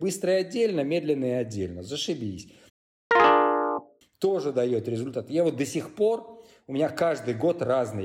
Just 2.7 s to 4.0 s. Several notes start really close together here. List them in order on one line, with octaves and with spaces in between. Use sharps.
A#4 F4 G#4 D4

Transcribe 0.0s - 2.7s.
Быстрый отдельно, медленный отдельно. Зашибись.